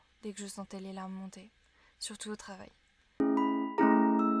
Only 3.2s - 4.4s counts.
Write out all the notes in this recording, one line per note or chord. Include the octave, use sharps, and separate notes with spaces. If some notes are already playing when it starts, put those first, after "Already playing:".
Already playing: A3 C#4 E4 G#4
B5
A3 C#4 E4 G#4 A#5
E6